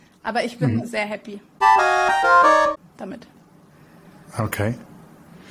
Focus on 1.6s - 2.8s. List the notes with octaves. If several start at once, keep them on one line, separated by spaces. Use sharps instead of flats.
G4 A5 B5
F#4 D#5 F5 G#5
G5 A#5
F4 A#4 C5
D#4 C#5 D5